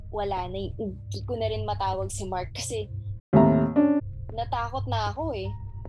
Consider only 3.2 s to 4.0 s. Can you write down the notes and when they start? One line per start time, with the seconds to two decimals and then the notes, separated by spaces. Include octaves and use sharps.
3.33 D#2 A2 C3 E5 A#5
3.76 C#4 D4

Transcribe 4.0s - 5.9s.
natakot na ako eh.